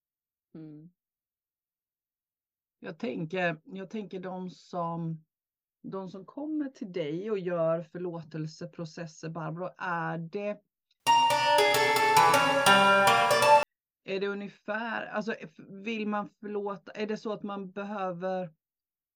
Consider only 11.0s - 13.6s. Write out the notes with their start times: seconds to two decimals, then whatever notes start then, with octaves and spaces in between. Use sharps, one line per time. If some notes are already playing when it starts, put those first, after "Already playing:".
11.07 A#5
11.30 D4
11.58 G#4
11.74 A4
11.96 A4
12.17 E3
12.34 C#4
12.66 G3
13.07 A#3
13.31 D5
13.42 A5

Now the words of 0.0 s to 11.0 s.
Mm. Jag, tänker, jag tänker de som, de som kommer till dig och gör förlåtelseprocesser, Barbro, är det,